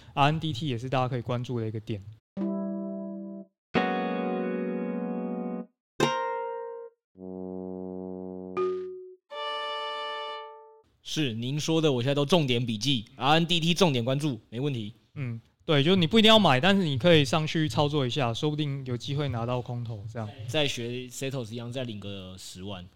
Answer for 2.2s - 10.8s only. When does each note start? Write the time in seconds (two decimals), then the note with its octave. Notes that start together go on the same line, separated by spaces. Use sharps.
2.37 G3 E4
3.75 F#3 G#3 A#3 B3 C#4 F#4
6.00 A#4 C5
7.17 F#2
8.57 F#4
9.34 A4 D5